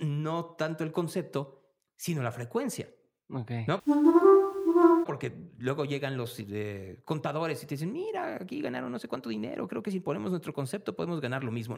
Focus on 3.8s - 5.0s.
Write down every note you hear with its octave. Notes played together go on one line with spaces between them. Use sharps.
D4
E4
F4
G4
E4
F4
E4